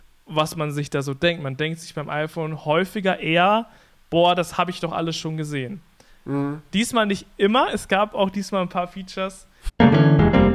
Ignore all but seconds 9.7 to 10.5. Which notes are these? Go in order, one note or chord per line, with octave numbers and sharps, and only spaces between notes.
C#3 G3 A3 A#3
D3 E3 G#3 C#4
F1 D#2 E3 G#3
F1 G3 A#3 C4